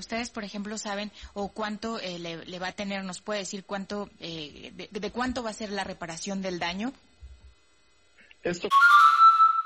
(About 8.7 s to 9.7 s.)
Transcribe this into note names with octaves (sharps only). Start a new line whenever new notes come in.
C#6
F6
D6
E6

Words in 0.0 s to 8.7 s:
ustedes, por ejemplo, saben o cuánto eh, le, le va a tener, nos puede decir cuánto, eh, de, de cuánto va a ser la reparación del daño. Esto